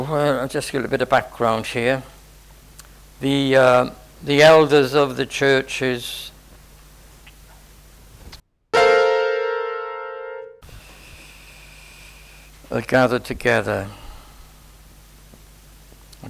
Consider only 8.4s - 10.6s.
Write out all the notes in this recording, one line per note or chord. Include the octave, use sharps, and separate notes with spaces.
A4 A#4 C5 F5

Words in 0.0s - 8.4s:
uh, I'll just give a bit of background here. The, uh, the elders of the churches